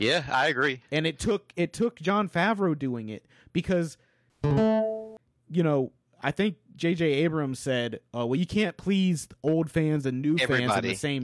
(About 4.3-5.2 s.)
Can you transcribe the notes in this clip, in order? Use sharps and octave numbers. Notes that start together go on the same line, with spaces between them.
D3
C#3
A3